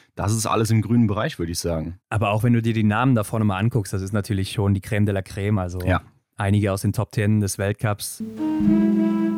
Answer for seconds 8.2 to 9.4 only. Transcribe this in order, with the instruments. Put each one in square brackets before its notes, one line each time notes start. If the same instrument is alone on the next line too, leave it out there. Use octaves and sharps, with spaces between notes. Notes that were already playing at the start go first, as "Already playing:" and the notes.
Already playing: [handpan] A3
[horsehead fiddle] D#4
[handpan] G#3
[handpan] F#3 [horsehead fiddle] E4
[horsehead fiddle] E4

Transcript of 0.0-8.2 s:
das ist alles im grünen Bereich, würde ich sagen. Aber auch wenn du dir die Namen da vorne mal anguckst, das ist natürlich schon die Creme de la Creme. Also ja. einige aus den Top 10 des Weltcups.